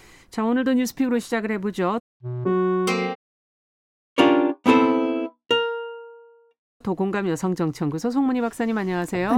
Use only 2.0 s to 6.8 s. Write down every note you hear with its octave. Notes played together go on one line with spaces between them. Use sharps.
B2
F#3 F#4
A#3 C4
C#4 D4 F4 G4 A#4 C#5
B3 C4 E4 A4 C5
A#4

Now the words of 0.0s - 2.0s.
자, 오늘도 뉴스픽으로 시작을 해보죠.